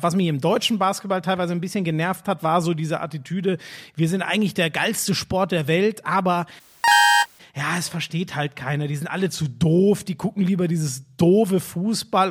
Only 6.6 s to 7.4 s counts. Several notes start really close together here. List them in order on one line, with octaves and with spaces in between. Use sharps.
A#5 G#5 G6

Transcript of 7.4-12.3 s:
ja, es versteht halt keiner. Die sind alle zu doof, die gucken lieber dieses doofe Fußball.